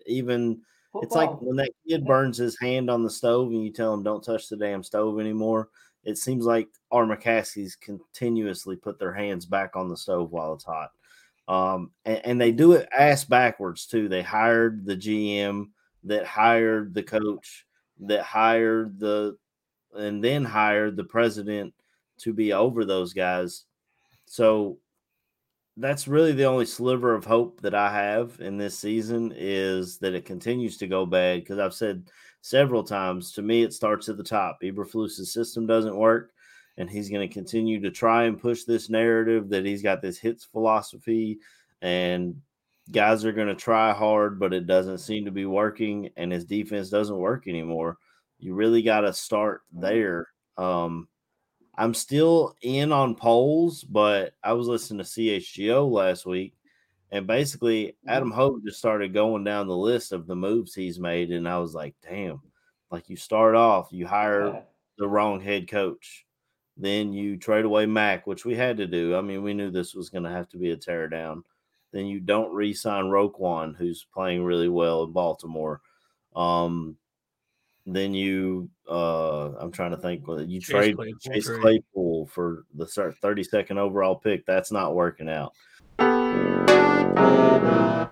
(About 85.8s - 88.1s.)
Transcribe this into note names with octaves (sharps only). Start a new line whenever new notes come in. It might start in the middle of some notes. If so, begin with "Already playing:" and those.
B3 G4 A4
F#1
D4 F#4 G#4 D5
C3 F#3 G#3
C2 A#2 E3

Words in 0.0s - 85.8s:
Even Football. It's like when that kid burns his hand on the stove and you tell him don't touch the damn stove anymore. It seems like our McCaskies continuously put their hands back on the stove while it's hot. Um, and, and, they do it ass backwards too. They hired the GM that hired the coach that hired the and then hired the president to be over those guys. So that's really the only sliver of hope that I have in this season is that it continues to go bad because I've said several times to me it starts at the top. Eberflus's system doesn't work, and he's going to continue to try and push this narrative that he's got this hits philosophy and guys are going to try hard, but it doesn't seem to be working, and his defense doesn't work anymore. You really got to start there. Um, I'm still in on Poles, but I was listening to CHGO last week, and basically mm-hmm. Adam Hoge just started going down the list of the moves he's made, and I was like, damn, like you start off, you hire the wrong head coach, then you trade away Mack, which we had to do. I mean, we knew this was going to have to be a tear down. Then you don't re-sign Roquan, who's playing really well in Baltimore. Um, then you, uh, I'm trying to think. You Chase trade Claypool Chase Claypool for the 32nd overall pick. That's not working out.